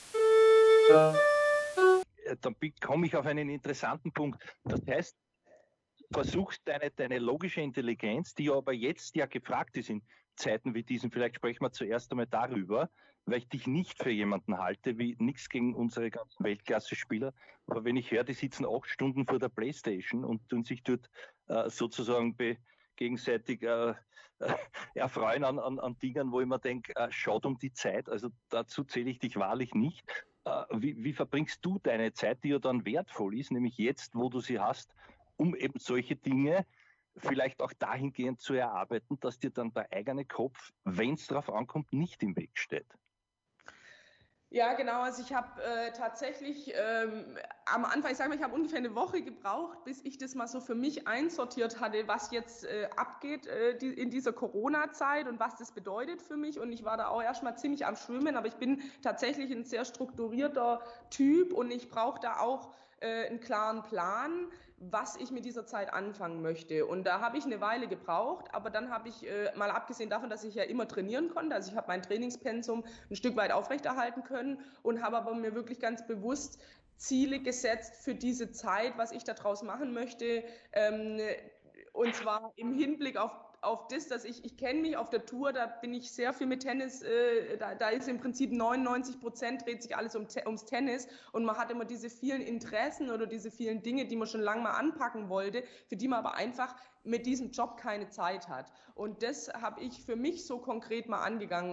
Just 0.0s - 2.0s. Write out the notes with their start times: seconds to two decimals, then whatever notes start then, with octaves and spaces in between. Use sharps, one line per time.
0.14 A4
0.89 D#3
1.14 D5
1.77 F#4